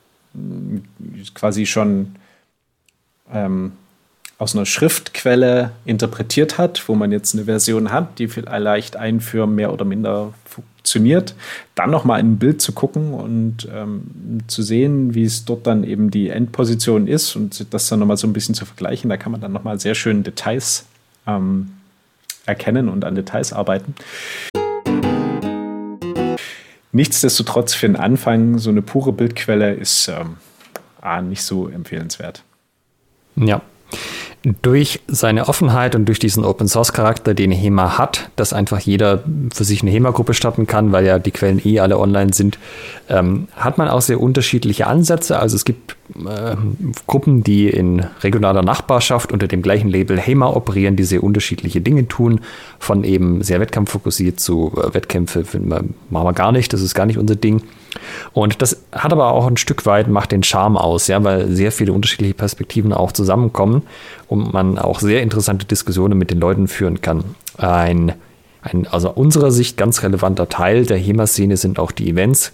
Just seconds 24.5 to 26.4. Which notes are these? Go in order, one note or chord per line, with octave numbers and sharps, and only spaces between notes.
G#4 A#4
B2 D3 G3 B3 D4 A#4
C3 D#3 G#3 B3 G#4
G#3 D#4
F3
E3 B3 F#4